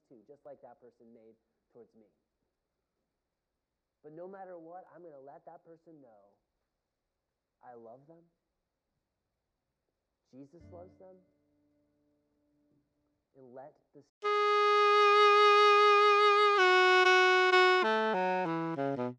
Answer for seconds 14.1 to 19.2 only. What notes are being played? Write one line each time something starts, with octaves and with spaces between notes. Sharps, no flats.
G#4
F#4
F#4
F#4
A3
F#3
E3
C#3
B2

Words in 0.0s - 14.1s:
too, just like that person made towards me. But no matter what, I'm going to let that person know I love them. Jesus loves them, and let the